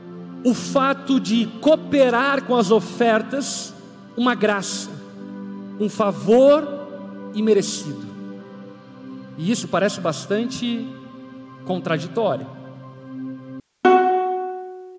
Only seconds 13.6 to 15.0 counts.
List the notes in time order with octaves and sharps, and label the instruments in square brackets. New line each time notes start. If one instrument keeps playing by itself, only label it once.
[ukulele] F#4